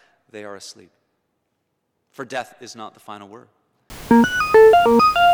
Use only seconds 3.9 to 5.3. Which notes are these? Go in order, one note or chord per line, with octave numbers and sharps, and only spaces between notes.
A#3
F#6
D#6
A4
F5
A#3
D#6
F5